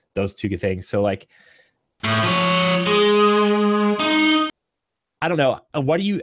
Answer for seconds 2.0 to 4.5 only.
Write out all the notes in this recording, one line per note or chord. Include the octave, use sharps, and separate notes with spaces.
A2
F3 C#5
G#3
D#4